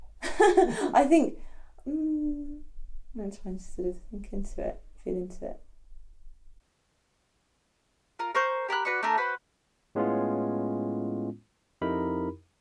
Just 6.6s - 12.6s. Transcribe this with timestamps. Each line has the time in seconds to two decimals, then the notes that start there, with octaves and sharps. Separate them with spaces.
8.19 F4 A#4
8.35 A#4 C5 C#6 G6
8.68 G4 A#4 B5 F#6
8.85 F#4 B4 D5 C#6
9.03 A3 D4 A#4 A#5
9.17 F#4 B4 C5 B5
9.95 A2 G#3 B3 C#4 E4 F4
11.82 F2 D#4 E4 G4 A#4 B5